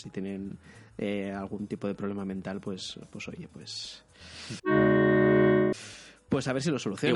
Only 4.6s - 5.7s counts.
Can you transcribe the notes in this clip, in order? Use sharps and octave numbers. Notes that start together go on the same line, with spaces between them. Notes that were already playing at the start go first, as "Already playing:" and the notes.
E2 C#3 G#3 D#4 F#4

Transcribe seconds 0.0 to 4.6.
Si tienen eh, algún tipo de problema mental, pues, pues oye, pues...